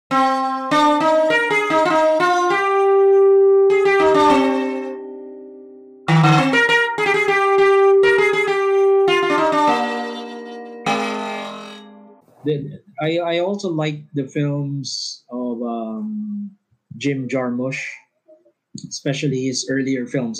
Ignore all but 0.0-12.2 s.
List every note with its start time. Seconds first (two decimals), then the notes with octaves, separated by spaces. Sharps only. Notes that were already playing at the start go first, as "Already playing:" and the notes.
0.11 C4
0.71 D4
1.00 D#4
1.30 A#4
1.50 G#4
1.70 D#4
1.85 F4
1.90 D#4
2.20 F4
2.50 G4
3.70 G#4
3.85 G4
4.00 D#4
4.14 D4
4.30 C4
6.08 D#3
6.23 D3
6.38 C4
6.53 A#4
6.69 A#4
6.98 G#4
7.06 G4
7.14 G#4
7.28 G4
7.58 G4
8.03 A#4
8.18 G#4
8.33 G#4
8.47 G4
9.08 F4
9.23 F4
9.30 D4
9.38 D#4
9.52 D4
9.67 A#3
10.86 G#3